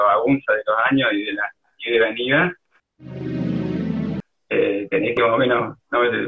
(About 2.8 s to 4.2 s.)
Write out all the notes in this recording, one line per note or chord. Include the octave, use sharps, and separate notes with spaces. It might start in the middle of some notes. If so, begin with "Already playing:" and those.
E2 C3 F#3 D#4
A3
E2 C3 D#3 G3